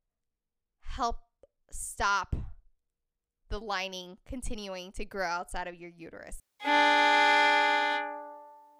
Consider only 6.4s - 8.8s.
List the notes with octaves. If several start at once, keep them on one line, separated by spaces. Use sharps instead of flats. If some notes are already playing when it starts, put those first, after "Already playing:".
D4 G#4